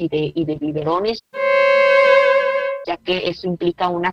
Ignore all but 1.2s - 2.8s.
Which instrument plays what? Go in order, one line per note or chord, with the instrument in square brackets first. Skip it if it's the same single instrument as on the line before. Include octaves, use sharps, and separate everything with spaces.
[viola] C5 C#5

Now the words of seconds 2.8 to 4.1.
ya que eso implica una